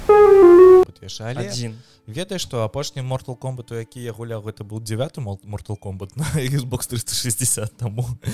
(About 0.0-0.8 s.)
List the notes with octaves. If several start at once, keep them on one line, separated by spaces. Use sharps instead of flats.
G#4
G4
F4
F#4